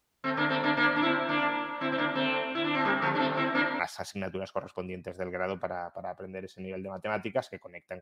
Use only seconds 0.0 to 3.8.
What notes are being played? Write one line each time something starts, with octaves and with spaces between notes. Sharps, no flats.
A3 C4
A#3 D4
A3 C4
A#3 D4
A#3 D4
D4
C4 E4
A#3 D4
C4 E4
C4
A#3 D4
A3 C4
E4
D4
C4
G3 A#3
F3 A3
D4
A3 C4
C4 E4
A#3 D4